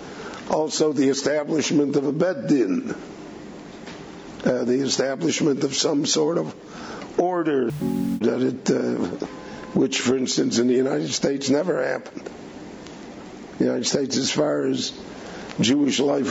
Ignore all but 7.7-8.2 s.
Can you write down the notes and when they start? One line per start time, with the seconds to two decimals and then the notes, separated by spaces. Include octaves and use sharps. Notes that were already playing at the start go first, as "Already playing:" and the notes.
Already playing: D3
7.80 F#3 A#3 C#4 F#4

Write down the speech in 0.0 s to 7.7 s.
Also, the establishment of a bed din, uh, the establishment of some sort of order